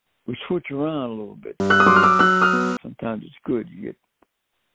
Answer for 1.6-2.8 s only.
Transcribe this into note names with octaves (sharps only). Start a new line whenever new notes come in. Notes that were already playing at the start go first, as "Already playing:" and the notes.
Already playing: G2
E6 F#6
D#6
F#3 C6 D6
F6
D6 E6
F#3 E6 F#6
D#6 F6
B3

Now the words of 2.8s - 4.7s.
Sometimes it's good. You get